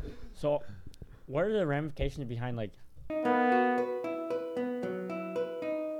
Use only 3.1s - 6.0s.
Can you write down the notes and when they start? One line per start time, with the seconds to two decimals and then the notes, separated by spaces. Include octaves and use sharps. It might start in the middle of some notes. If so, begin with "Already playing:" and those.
Already playing: D#4
3.25 A#3 B3
3.52 F#4
3.78 B4
4.04 E4
4.30 B4
4.57 B3
4.83 F#3
5.10 E4
5.36 B4
5.62 D#4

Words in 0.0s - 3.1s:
So, what are the ramifications behind like?